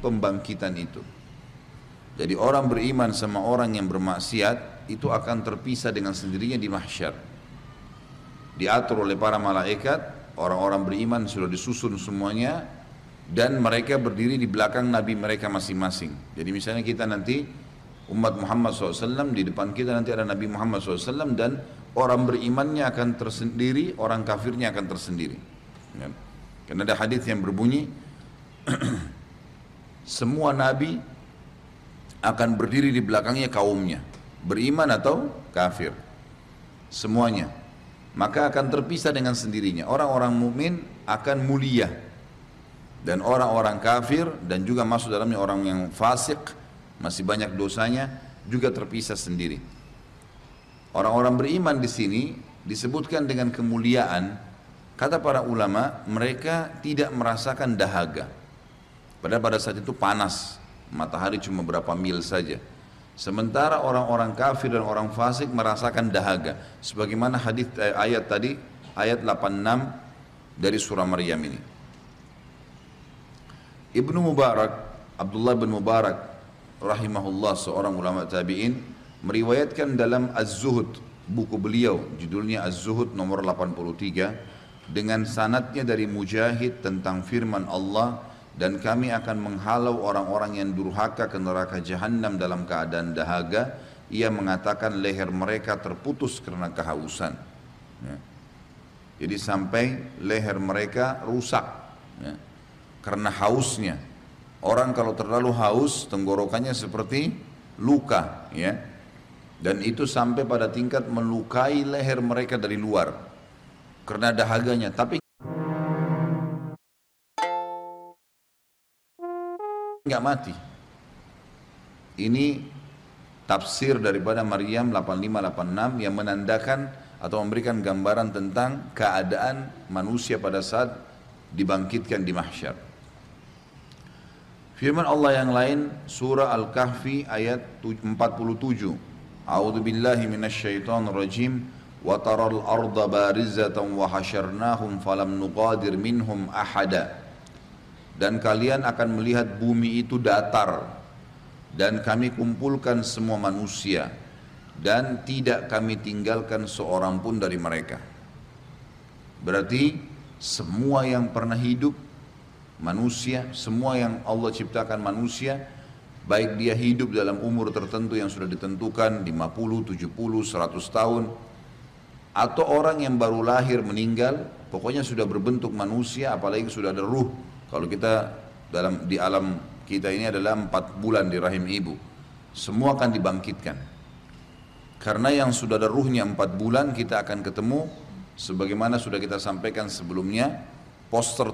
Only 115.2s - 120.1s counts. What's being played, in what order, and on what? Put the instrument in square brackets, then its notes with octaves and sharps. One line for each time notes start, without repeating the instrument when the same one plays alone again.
[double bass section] C3 D#3 E3
[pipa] F3 A4
[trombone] F4
G#4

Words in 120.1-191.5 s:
nggak mati. Ini tafsir daripada Maryam 8586 yang menandakan atau memberikan gambaran tentang keadaan manusia pada saat dibangkitkan di mahsyar. Firman Allah yang lain surah Al-Kahfi ayat 47. A'udzu billahi minasyaitonir rajim wa taral arda barizatan wa hasyarnahum falam nuqadir minhum ahada. Dan kalian akan melihat bumi itu datar dan kami kumpulkan semua manusia dan tidak kami tinggalkan seorang pun dari mereka. Berarti semua yang pernah hidup manusia, semua yang Allah ciptakan manusia, baik dia hidup dalam umur tertentu yang sudah ditentukan 50, 70, 100 tahun atau orang yang baru lahir meninggal, pokoknya sudah berbentuk manusia apalagi sudah ada ruh. Kalau kita dalam di alam kita ini adalah empat bulan di rahim ibu. Semua akan dibangkitkan. Karena yang sudah ada ruhnya empat bulan kita akan ketemu sebagaimana sudah kita sampaikan sebelumnya poster